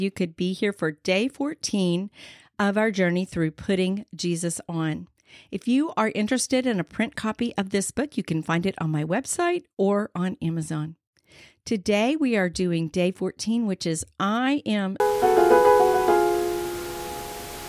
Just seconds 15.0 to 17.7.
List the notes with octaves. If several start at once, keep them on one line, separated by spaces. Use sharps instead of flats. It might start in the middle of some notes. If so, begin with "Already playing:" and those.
Already playing: G#4 B4
F#4 A4
F4 G#4
G#4 B4
G#4 B4
F#4
F#4
F4 G#4